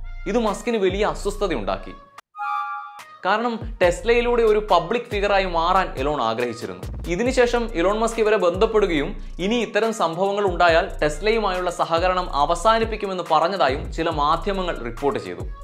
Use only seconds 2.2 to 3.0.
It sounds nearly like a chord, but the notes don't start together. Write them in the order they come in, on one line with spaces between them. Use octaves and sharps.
D#6 G#5 F6 D6